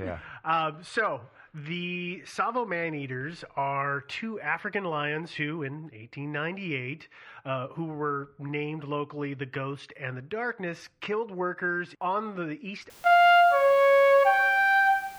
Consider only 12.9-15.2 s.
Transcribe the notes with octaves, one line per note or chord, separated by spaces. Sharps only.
F5
C#5
G5